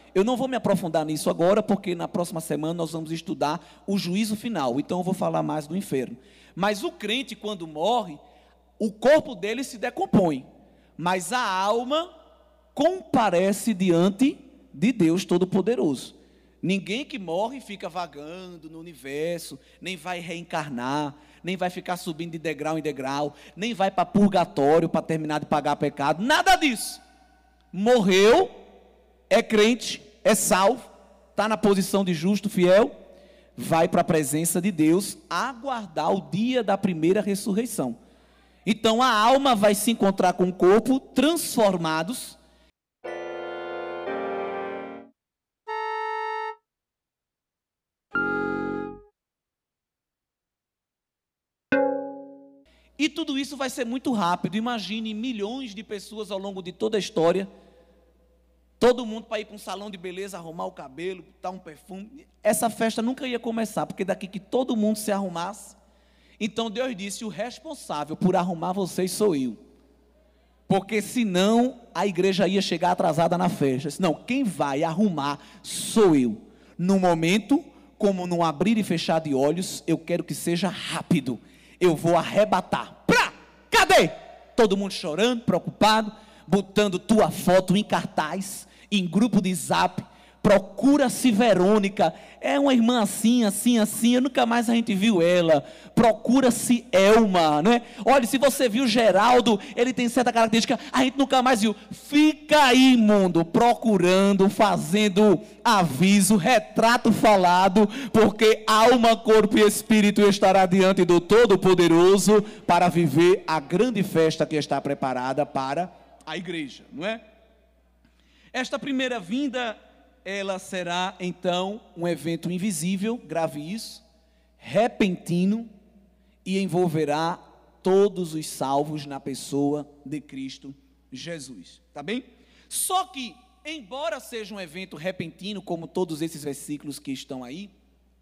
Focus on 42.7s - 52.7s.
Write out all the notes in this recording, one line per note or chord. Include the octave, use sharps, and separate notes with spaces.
F2 A#3 B3 F4 B4 D5 B6
A#2 G3 A#3 C#4 G4 D#5
A4 A#5
F#1 G#4 F6
C#4 B4 C5